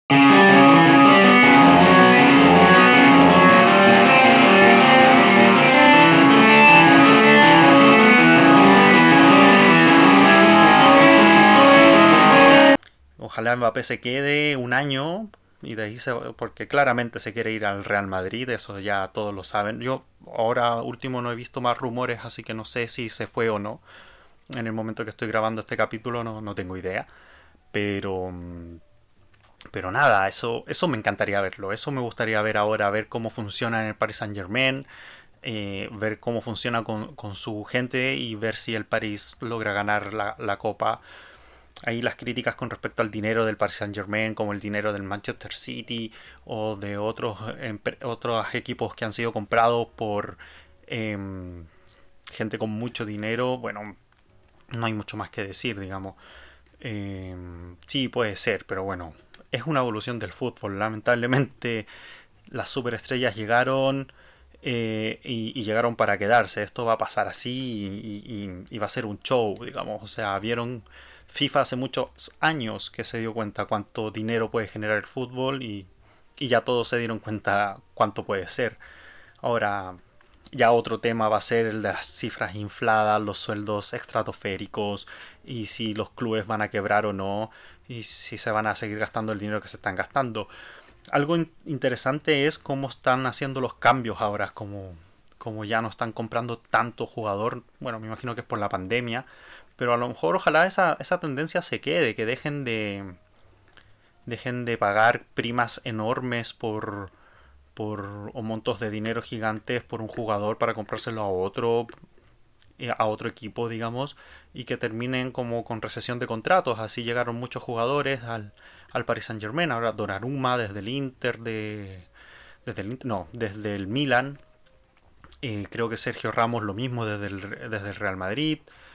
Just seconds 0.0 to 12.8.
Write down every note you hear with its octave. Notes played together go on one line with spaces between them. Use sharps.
C#3
G3
C#3
E3
C#3
G3
B3
C#3
F2
F#3
B3
C#3
F2
F#3
B3
C#3
F2
F#3
A#2
G3
A#2
C4
A#2
G3
A#2
C4
A#2
G3
A#2
C4
D4
E3
C#3
A3
D4
E3
C#3
A3
D4
E3
C#3
A3
B3
E3
C#3
G3
B3
E3
C#3
G3
B3
E3
C#3
G3
E4
G#3
D#3
C#4
E4
G#3
D#3
C#4
E4
G#3
D#3
C#4
D#4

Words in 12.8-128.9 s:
Ojalá Mbappé se quede un año y de ahí se, porque claramente se quiere ir al Real Madrid, eso ya todos lo saben. Yo ahora último no he visto más rumores, así que no sé si se fue o no. En el momento que estoy grabando este capítulo no, no tengo idea. Pero pero nada, eso, eso me encantaría verlo. Eso me gustaría ver ahora, ver cómo funciona en el Paris Saint Germain. Eh, ver cómo funciona con, su gente y ver si el París logra ganar la, copa. Ahí las críticas con respecto al dinero del Paris Saint Germain, como el dinero del Manchester City o de otros, otros equipos que han sido comprados por em, gente con mucho dinero, bueno, no hay mucho más que decir, digamos. Em, sí, puede ser, pero bueno, es una evolución del fútbol. Lamentablemente las superestrellas llegaron eh, y, llegaron para quedarse. Esto va a pasar así y, va a ser un show, digamos. O sea, vieron FIFA hace muchos años que se dio cuenta cuánto dinero puede generar el fútbol y, y ya todos se dieron cuenta cuánto puede ser. Ahora, ya otro tema va a ser el de las cifras infladas, los sueldos estratosféricos y si los clubes van a quebrar o no y si se van a seguir gastando el dinero que se están gastando. Algo interesante es cómo están haciendo los cambios ahora, como, ya no están comprando tanto jugador. Bueno, me imagino que es por la pandemia, pero a lo mejor ojalá esa, esa tendencia se quede, que dejen de dejen de pagar primas enormes por por o montos de dinero gigantes por un jugador para comprárselo a otro eh, a otro equipo digamos y que terminen como con recesión de contratos así llegaron muchos jugadores al, al Paris Saint Germain ahora Donnarumma desde el Inter de desde el no desde el Milan eh, creo que Sergio Ramos lo mismo desde el, desde el Real Madrid